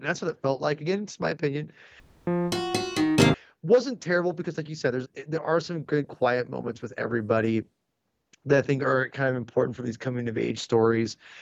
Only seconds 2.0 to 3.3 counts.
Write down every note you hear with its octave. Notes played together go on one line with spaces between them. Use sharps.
F3
F4 F#4
F#4
D#3
G#1 C3 D#3 A#3 A4 F5